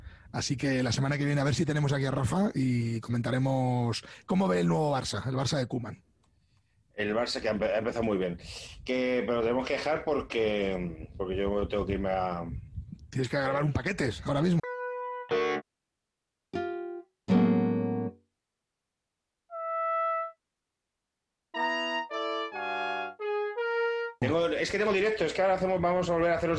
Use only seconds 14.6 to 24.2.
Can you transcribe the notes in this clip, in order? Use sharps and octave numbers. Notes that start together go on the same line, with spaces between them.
B4
D3 A3 F#4 A#4
F4 G4
A2 F#3 G#3 A#3 B3 C#4
E5
B3 E4 A#5
E4 A4 D5
G2 F#4 F5 G#5
G#4
A#4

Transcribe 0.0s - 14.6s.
Así que la semana que viene a ver si tenemos aquí a Rafa y comentaremos cómo ve el nuevo Barça, el Barça de Kuman. El Barça que ha empezado muy bien. Que, pero tenemos que dejar porque, porque yo tengo que irme a. Tienes que grabar un paquetes ahora mismo.